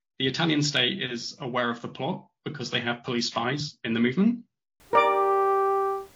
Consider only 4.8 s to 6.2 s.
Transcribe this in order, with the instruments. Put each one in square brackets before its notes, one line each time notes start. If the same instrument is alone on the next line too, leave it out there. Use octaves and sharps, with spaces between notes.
[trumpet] G4 [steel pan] A#4 D5 D6